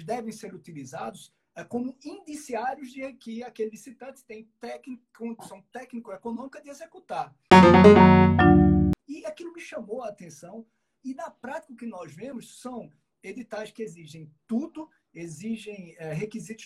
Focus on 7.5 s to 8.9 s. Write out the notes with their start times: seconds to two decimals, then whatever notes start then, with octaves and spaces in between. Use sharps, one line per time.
7.51 F#2 D#3 F#3 A#3
7.63 F3
7.74 F#3
7.84 G#3
7.95 F#2 D#3 F#3 A#3
8.39 D2 D3 F#3 D4 F4